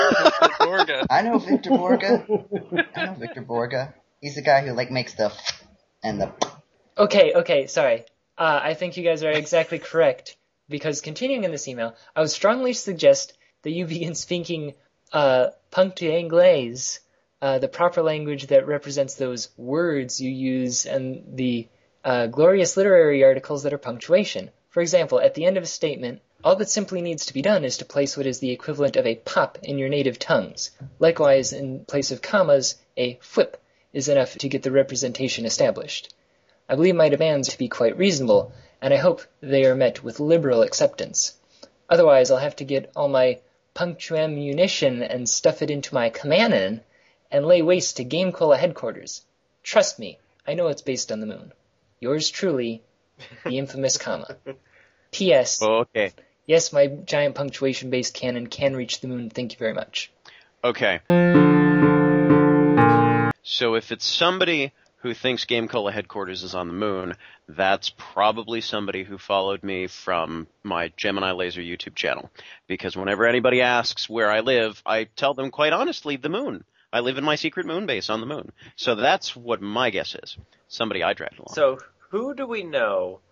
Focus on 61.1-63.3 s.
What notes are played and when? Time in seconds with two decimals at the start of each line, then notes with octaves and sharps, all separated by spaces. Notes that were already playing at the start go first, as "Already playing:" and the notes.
Already playing: F3
61.34 D3
61.82 D3
62.30 D3
62.77 A#2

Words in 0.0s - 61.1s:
Gorga. I know Victor Borge. I know Victor Borge. He's the guy who like makes the and the Okay, okay, sorry. Uh, I think you guys are exactly correct. Because continuing in this email, I would strongly suggest that you begin speaking uh, punctuanglaise, uh, the proper language that represents those words you use and the uh, glorious literary articles that are punctuation. For example, at the end of a statement, all that simply needs to be done is to place what is the equivalent of a pop in your native tongues. Likewise, in place of commas, a whip is enough to get the representation established. I believe my demands to be quite reasonable, and I hope they are met with liberal acceptance. Otherwise, I'll have to get all my punctuammunition and stuff it into my cannon and lay waste to GameCola headquarters. Trust me, I know it's based on the moon. Yours truly, the infamous comma. P.S. Oh, okay. Yes, my giant punctuation-based cannon can reach the moon. Thank you very much. Okay.